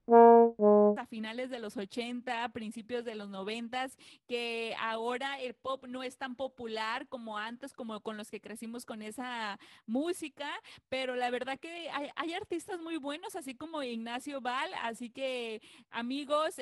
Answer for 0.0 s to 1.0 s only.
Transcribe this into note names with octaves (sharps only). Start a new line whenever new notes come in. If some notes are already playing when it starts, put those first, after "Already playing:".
A#3
G#3